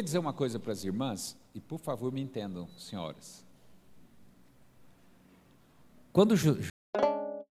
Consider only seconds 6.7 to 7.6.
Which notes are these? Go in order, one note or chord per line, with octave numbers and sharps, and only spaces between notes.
G#3 C#4 D4